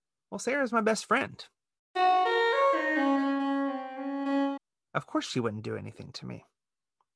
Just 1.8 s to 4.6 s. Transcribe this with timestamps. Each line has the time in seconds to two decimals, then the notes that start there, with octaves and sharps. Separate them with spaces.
1.96 F#4
2.25 A#4
2.53 C#5
2.75 D#4
2.96 C#4
3.18 C#4
3.39 C#4
3.68 C4
3.97 C#4
4.25 C#4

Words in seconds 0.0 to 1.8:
"Well, Sarah's my best friend.